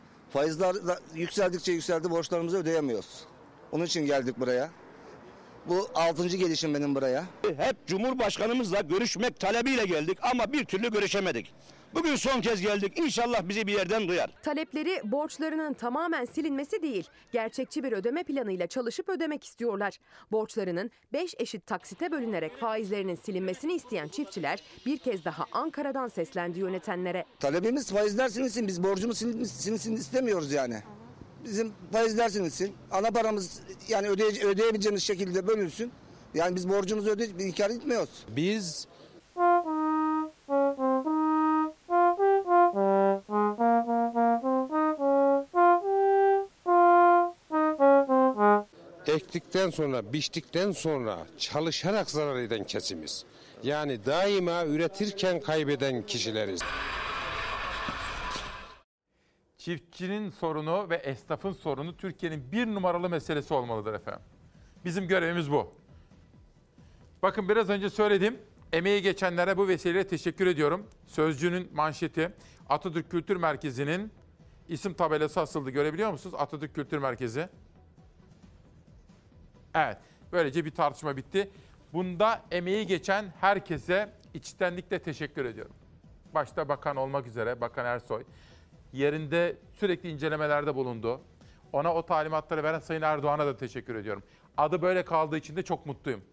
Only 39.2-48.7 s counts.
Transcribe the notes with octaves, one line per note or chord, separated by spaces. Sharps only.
F4
D#4
C#4
C4
D#4
F4
G4
F4
G3
G#3
A#3
A#3
A#3
C4
D#4
C#4
F4
G4
F4
D#4
C#4
C4
G#3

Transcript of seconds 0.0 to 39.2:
Faizler yükseldikçe yükseldi borçlarımızı ödeyemiyoruz. Onun için geldik buraya. Bu altıncı gelişim benim buraya. Hep Cumhurbaşkanımızla görüşmek talebiyle geldik ama bir türlü görüşemedik. Bugün son kez geldik. İnşallah bizi bir yerden duyar. Talepleri borçlarının tamamen silinmesi değil, gerçekçi bir ödeme planıyla çalışıp ödemek istiyorlar. Borçlarının 5 eşit taksite bölünerek faizlerinin silinmesini isteyen çiftçiler bir kez daha Ankara'dan seslendi yönetenlere. Talebimiz faizler silinsin. Biz borcumuz silinsin, silinsin istemiyoruz yani. Bizim faizler silinsin. Ana paramız yani ödeye, ödeyebileceğimiz şekilde bölünsün. Yani biz borcumuzu öde inkar etmiyoruz. Biz